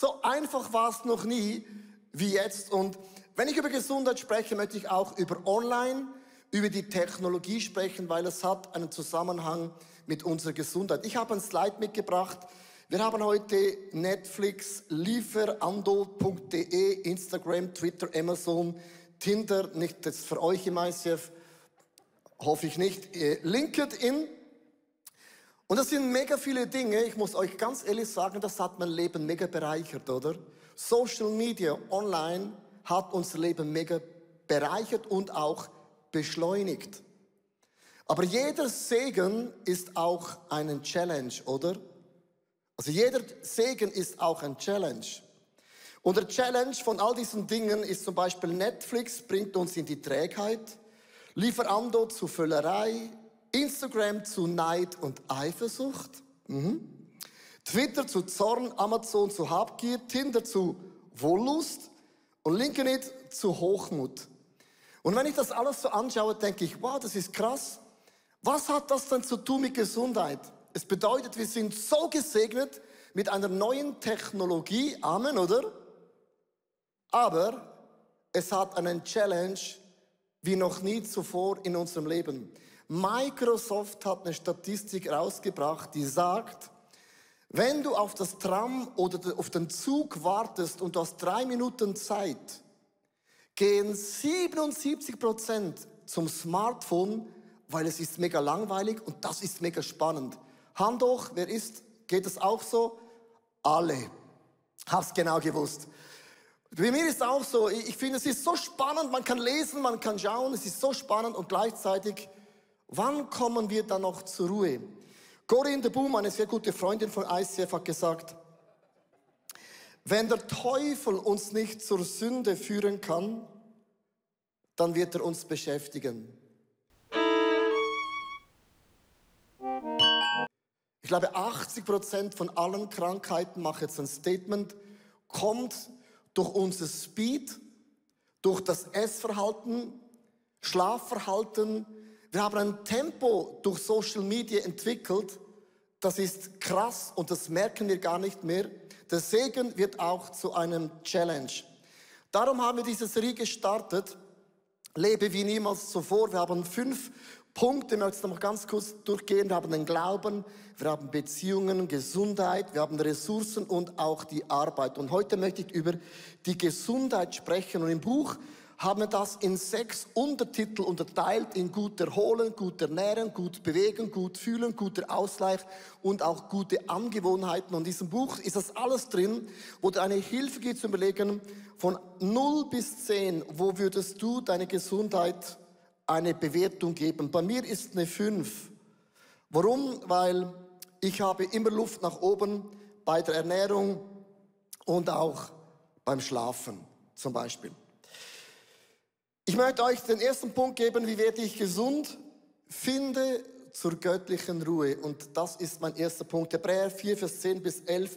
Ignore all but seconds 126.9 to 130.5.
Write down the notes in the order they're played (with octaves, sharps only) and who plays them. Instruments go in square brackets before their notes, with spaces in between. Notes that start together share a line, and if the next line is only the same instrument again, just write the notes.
[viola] D#4 E4 [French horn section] A4
[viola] C#6
[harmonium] C4 G4
A#3 D#4
[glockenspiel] A#5 C#6 G6 [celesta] F#7
[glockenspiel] G#5 G6 E7
[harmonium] D#3 G#3 B3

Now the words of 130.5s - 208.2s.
Ich glaube, 80 Prozent von allen Krankheiten, mache jetzt ein Statement, kommt durch unser Speed, durch das Essverhalten, Schlafverhalten. Wir haben ein Tempo durch Social Media entwickelt, das ist krass und das merken wir gar nicht mehr. Der Segen wird auch zu einem Challenge. Darum haben wir diese Serie gestartet. Lebe wie niemals zuvor. Wir haben fünf Punkte, ich möchte noch ganz kurz durchgehen. Wir haben den Glauben, wir haben Beziehungen, Gesundheit, wir haben Ressourcen und auch die Arbeit. Und heute möchte ich über die Gesundheit sprechen. Und im Buch haben wir das in sechs Untertitel unterteilt in gut erholen, gut ernähren, gut bewegen, gut fühlen, guter Ausgleich und auch gute Angewohnheiten. Und in diesem Buch ist das alles drin, wo dir eine Hilfe gibt zu überlegen, von 0 bis 10, wo würdest du deine Gesundheit eine Bewertung geben? Bei mir ist eine 5. Warum? Weil ich habe immer Luft nach oben bei der Ernährung und auch beim Schlafen zum Beispiel. Ich möchte euch den ersten Punkt geben, wie werde ich gesund? Finde zur göttlichen Ruhe. Und das ist mein erster Punkt. Hebräer 4, Vers 10 bis 11